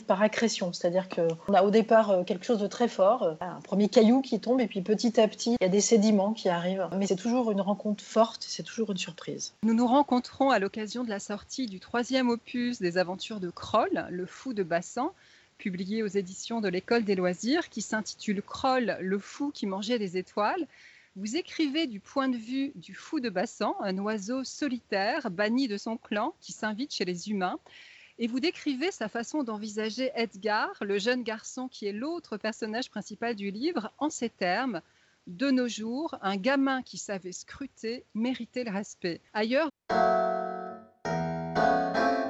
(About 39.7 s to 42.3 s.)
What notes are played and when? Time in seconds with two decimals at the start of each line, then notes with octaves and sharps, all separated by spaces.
39.90 F#3 A3 A#3 E4
41.05 E2 A#4
41.56 F3 G#3 A3 B3 C#4
41.94 A3 C4 C#4 E4 F4 G4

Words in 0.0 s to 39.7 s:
par accrétion, c'est-à-dire qu'on a au départ euh, quelque chose de très fort, euh, un premier caillou qui tombe, et puis petit à petit, il y a des sédiments qui arrivent. Mais c'est toujours une rencontre forte, c'est toujours une surprise. Nous nous rencontrons à l'occasion de la sortie du troisième opus des aventures de Kroll, Le Fou de Bassan, publié aux éditions de l'École des loisirs, qui s'intitule Kroll, le fou qui mangeait des étoiles. Vous écrivez du point de vue du fou de Bassan, un oiseau solitaire, banni de son clan, qui s'invite chez les humains. Et vous décrivez sa façon d'envisager Edgar, le jeune garçon qui est l'autre personnage principal du livre, en ces termes. De nos jours, un gamin qui savait scruter méritait le respect. Ailleurs,